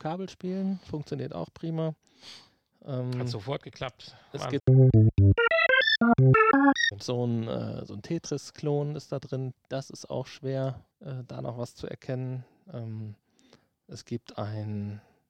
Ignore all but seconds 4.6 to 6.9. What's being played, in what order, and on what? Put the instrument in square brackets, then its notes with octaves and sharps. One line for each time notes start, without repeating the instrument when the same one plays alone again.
[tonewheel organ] C3
A2
G2
A#4
E5
C5
A6
A#3
C3
A4
C#4
A#6